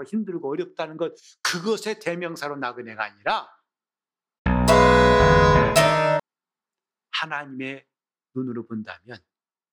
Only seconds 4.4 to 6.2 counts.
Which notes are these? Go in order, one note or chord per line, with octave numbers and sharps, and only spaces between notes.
B1
G#3 C#4 B4 E5 F5
G1 E2
A1 B2
D#3 D4 D#4 E5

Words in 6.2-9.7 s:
하나님의 눈으로 본다면